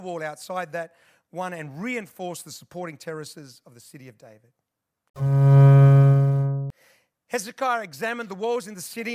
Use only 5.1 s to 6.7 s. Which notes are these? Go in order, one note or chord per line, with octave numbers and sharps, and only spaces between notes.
C#3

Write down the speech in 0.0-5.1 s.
wall outside that, one and reinforced the supporting terraces of the city of David.